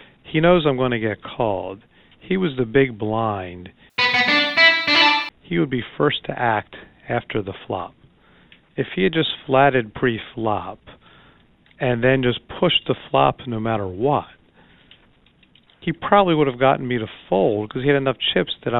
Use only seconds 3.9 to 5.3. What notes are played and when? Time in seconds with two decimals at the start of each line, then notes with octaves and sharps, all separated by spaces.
3.99 B3
4.14 B3
4.28 D4
4.58 E4
4.88 D4
4.95 E4
5.02 D4